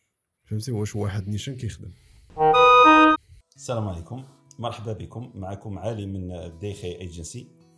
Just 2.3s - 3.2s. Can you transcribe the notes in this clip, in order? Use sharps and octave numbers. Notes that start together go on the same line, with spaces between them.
D#3
B4 D#6
D#4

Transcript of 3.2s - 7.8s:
السلام عليكم. مرحبا بكم. معكم علي من ديخي ايجنسي